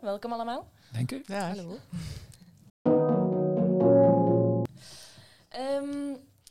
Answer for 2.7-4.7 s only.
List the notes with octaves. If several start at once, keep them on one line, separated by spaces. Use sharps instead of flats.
D#3 B3 D#4
F#3 A#3
D#3
F#3 A#3
A#2 A#3 C#4
F3 G#3
A#2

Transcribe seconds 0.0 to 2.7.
Welkom allemaal. Dank u. Ja. Hallo.